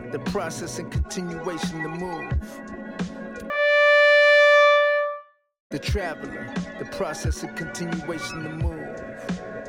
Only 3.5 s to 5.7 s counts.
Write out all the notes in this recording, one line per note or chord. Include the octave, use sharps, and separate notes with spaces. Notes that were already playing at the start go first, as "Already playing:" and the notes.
Already playing: D5